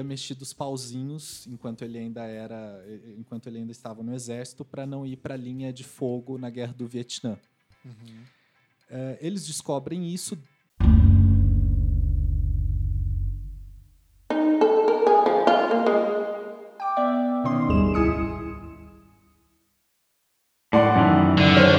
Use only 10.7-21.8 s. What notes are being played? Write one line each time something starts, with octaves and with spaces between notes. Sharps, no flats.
F#1 D2
D#4
A4
A#4
G#4
F3
F4
A#3
G#3
G5 D6
B3 D5 E5
B2 D#3 B3 C#4 D#5 C6
G1 D#2 G#2 G3 G#4 E7
C#2 E4 G#5 D#6 C#7
A2 D5 F#5 C6
F#2 D#3 E3
D3
C5 C#5 F6